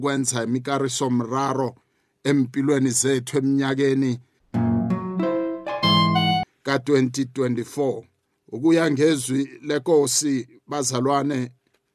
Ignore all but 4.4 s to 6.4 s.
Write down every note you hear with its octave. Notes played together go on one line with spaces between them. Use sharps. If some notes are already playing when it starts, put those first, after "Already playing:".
F#2 A#2
F#3
E4 C5
D5 G#5 C6
G#2 E3 C6
F#5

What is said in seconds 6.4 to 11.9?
ka2024 ukuya ngezwi lenkosi bazalwane